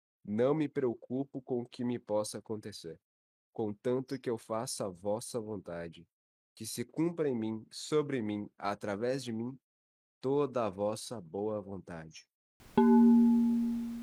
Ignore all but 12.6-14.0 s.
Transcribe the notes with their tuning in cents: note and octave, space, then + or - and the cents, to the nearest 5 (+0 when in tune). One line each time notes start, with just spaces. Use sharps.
A#3 +10